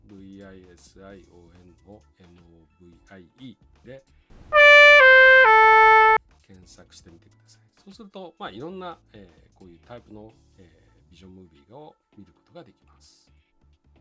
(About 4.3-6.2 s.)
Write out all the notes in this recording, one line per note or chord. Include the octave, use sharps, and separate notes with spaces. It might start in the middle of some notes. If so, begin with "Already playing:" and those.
D5
C5
A4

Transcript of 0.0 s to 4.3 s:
VISION を MOVIE で